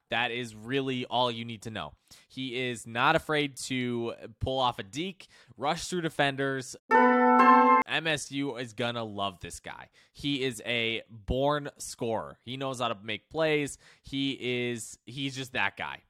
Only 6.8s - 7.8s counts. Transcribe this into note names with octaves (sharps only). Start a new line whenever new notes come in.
B3 A4 B4
C4 C5 A5